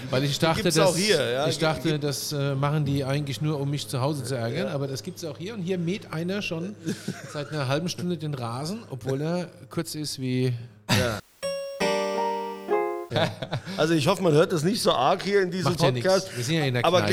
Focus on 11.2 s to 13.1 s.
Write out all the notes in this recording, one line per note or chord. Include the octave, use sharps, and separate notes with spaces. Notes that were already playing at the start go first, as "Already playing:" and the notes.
C#5
G3 A#3 D4
A#4 A#5
F4 G#4 C5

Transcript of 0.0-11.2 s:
Weil ich dachte, das, auch hier, ja. ich dachte, das äh, machen die eigentlich nur, um mich zu Hause zu ärgern, aber das gibt es auch hier. Und hier mäht einer schon seit einer halben Stunde den Rasen, obwohl er kurz ist wie